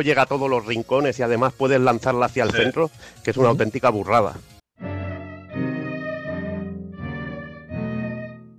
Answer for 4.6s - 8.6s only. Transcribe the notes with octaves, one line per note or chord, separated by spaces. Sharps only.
F#2 C#3 F#3 A#3 D4 E5
C3 D#3 F#3 D#5
F2 D3 G3
D#2 C#3 F#3 A#3 D5
E2 B2 F#3 A3 D#5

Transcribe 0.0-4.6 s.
llega a todos los rincones y además puedes lanzarla hacia el Sí. centro, que es una auténtica burrada.